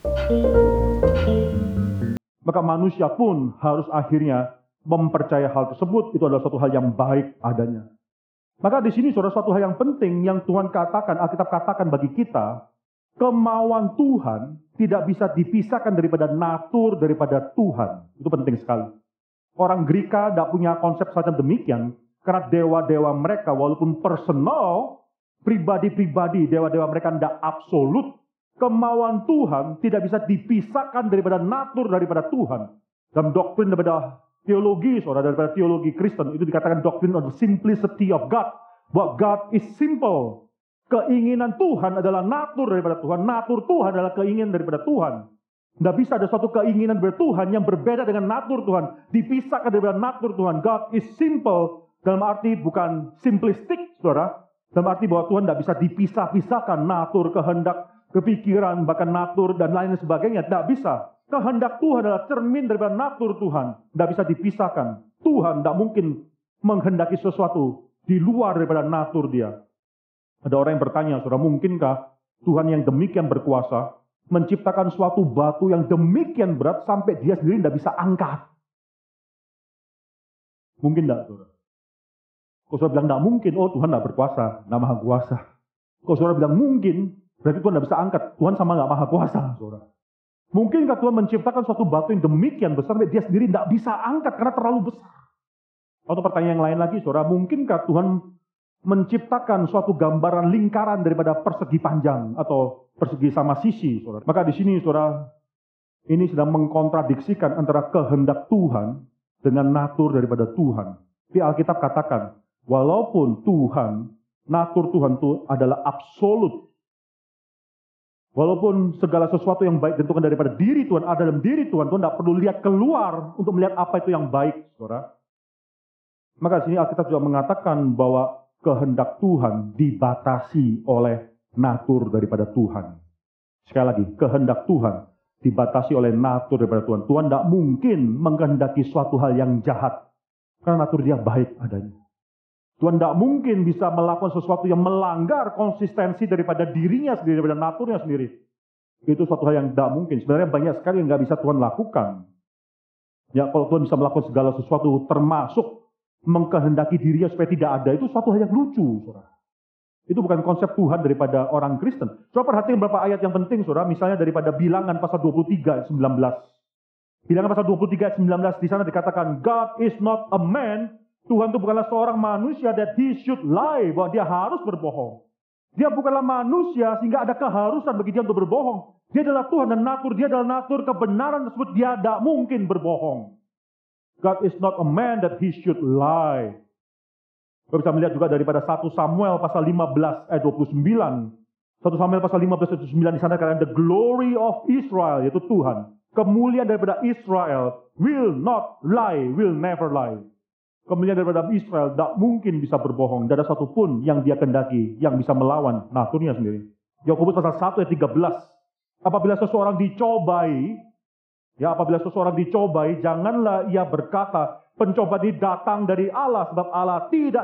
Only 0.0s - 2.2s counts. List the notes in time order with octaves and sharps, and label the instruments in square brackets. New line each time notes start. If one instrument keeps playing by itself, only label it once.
[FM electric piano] C2 [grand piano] D5
[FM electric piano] A#3
[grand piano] C5
[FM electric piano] A1 [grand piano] A#4
[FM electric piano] A1
[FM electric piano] E2 [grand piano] C5
[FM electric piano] A3
G2
G2
A#2